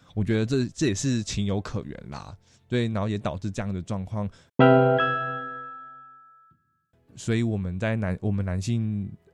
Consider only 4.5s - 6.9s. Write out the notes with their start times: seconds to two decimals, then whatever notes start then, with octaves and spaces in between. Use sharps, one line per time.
4.59 C3 B4 E5 G5 F6
4.99 E6 G#6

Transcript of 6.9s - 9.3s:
所以我们在男我们男性